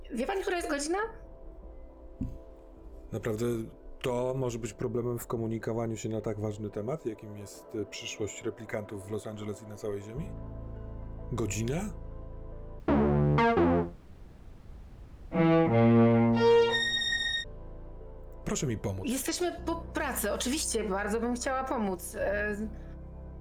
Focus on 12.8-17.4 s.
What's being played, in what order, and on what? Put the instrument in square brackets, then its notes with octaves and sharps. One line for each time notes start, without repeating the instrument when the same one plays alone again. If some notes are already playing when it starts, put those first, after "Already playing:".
[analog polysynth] D2
A#3
F2
[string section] E3
A#2
A#4
A#6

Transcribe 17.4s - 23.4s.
Proszę mi pomóc. Jesteśmy po pracy. Oczywiście, bardzo bym chciała pomóc. E,